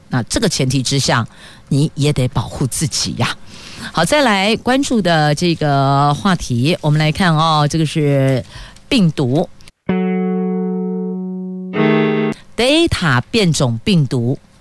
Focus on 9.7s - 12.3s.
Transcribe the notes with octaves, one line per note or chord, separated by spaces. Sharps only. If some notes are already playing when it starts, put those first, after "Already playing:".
F#3 A4
D#3 A3 G4 G#4